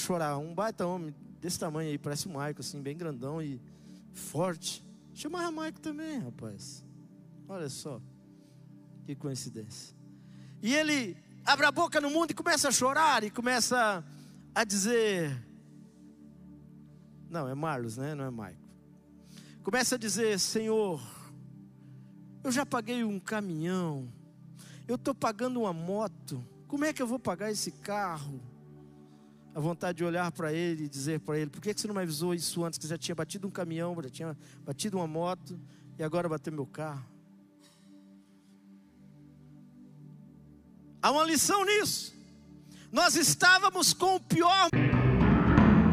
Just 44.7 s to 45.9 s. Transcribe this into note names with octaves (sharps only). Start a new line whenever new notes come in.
B2 D3
B1 G2
G#1 D2 A#2 G#3
A#1
D1 A#1 F2
E2 G#3 A3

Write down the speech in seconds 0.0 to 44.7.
a chorar. Um baita homem desse tamanho aí, parece um Maico, assim, bem grandão e forte. Chamava Maico também, rapaz. Olha só, que coincidência. E ele abre a boca no mundo e começa a chorar e começa a dizer: Não, é Marlos, né? Não é Maico. Começa a dizer: Senhor, eu já paguei um caminhão, eu estou pagando uma moto, como é que eu vou pagar esse carro? A vontade de olhar para ele e dizer para ele: por que você não me avisou isso antes? Que já tinha batido um caminhão, já tinha batido uma moto e agora bateu meu carro. Há uma lição nisso. Nós estávamos com o pior